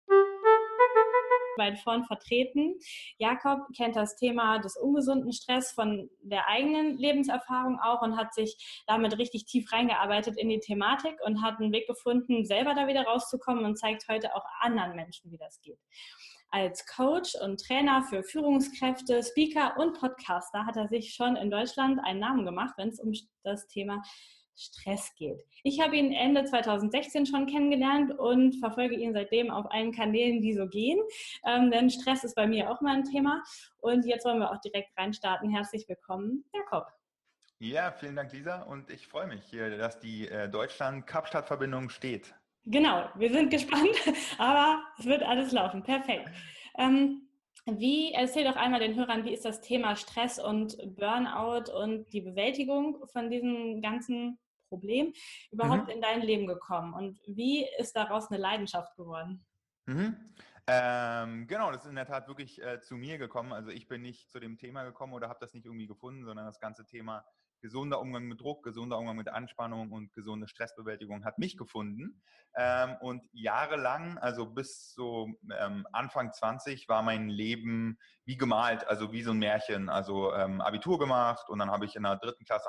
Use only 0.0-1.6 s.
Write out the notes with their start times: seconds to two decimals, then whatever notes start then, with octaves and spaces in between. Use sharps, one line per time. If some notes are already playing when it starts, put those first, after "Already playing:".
0.11 G4
0.45 A4
0.79 B4
0.95 A4
1.13 B4
1.30 B4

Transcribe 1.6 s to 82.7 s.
weit vorn vertreten. Jakob kennt das Thema des ungesunden Stress von der eigenen Lebenserfahrung auch und hat sich damit richtig tief reingearbeitet in die Thematik und hat einen Weg gefunden, selber da wieder rauszukommen und zeigt heute auch anderen Menschen, wie das geht. Als Coach und Trainer für Führungskräfte, Speaker und Podcaster hat er sich schon in Deutschland einen Namen gemacht, wenn es um das Thema Stress geht. Ich habe ihn Ende 2016 schon kennengelernt und verfolge ihn seitdem auf allen Kanälen, die so gehen. Ähm, denn Stress ist bei mir auch mal ein Thema. Und jetzt wollen wir auch direkt reinstarten. Herzlich willkommen, Jakob. Ja, vielen Dank, Lisa. Und ich freue mich dass die äh, Deutschland-Kapstadt-Verbindung steht. Genau, wir sind gespannt, aber es wird alles laufen. Perfekt. Ähm, wie, erzähl doch einmal den Hörern, wie ist das Thema Stress und Burnout und die Bewältigung von diesem ganzen Problem überhaupt mhm. in dein Leben gekommen und wie ist daraus eine Leidenschaft geworden? Mhm. Ähm, genau, das ist in der Tat wirklich äh, zu mir gekommen. Also ich bin nicht zu dem Thema gekommen oder habe das nicht irgendwie gefunden, sondern das ganze Thema gesunder Umgang mit Druck, gesunder Umgang mit Anspannung und gesunde Stressbewältigung hat mich gefunden. Ähm, und jahrelang, also bis so ähm, Anfang 20, war mein Leben wie gemalt, also wie so ein Märchen. Also ähm, Abitur gemacht und dann habe ich in der dritten Klasse